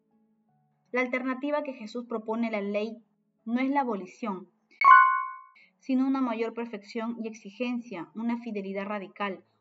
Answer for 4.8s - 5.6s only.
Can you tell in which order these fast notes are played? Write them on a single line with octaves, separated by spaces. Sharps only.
C#7 C#6 C6 F#6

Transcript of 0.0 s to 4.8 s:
La alternativa que Jesús propone a la ley no es la abolición,